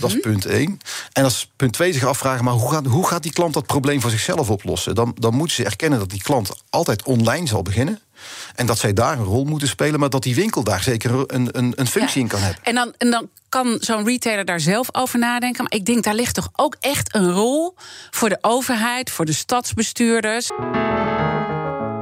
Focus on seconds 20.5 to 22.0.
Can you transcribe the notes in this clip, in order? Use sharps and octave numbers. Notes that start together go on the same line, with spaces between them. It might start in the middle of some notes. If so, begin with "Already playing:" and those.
Already playing: F#4 G#4 A4
B2 E4
A3 G#4
A4
E1
A4
A3 G#4
D#3 G#4
G#3
D#3
C#4
A2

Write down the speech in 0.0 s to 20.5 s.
Dat is punt één. En als punt twee zich afvragen... maar hoe gaat, hoe gaat die klant dat probleem voor zichzelf oplossen? Dan, dan moeten ze erkennen dat die klant altijd online zal beginnen... En dat zij daar een rol moeten spelen, maar dat die winkel daar zeker een, een, een functie ja. in kan hebben. En dan, en dan kan zo'n retailer daar zelf over nadenken. Maar ik denk, daar ligt toch ook echt een rol voor de overheid, voor de stadsbestuurders.